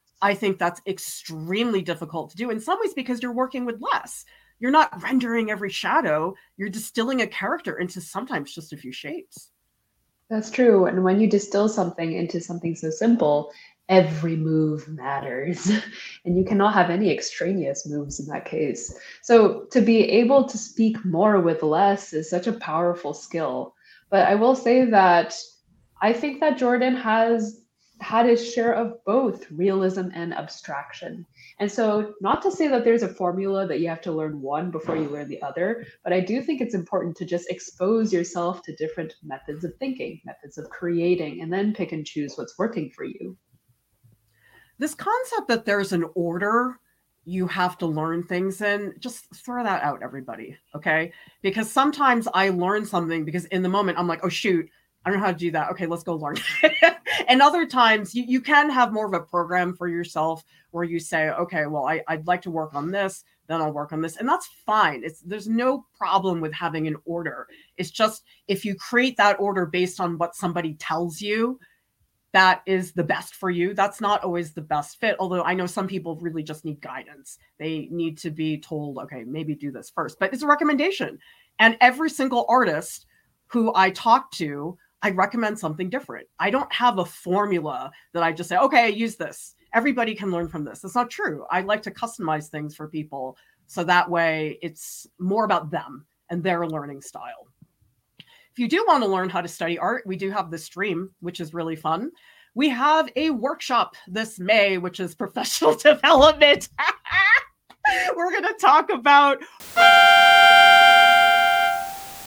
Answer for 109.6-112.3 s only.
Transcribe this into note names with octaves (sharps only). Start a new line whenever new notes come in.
F5 G5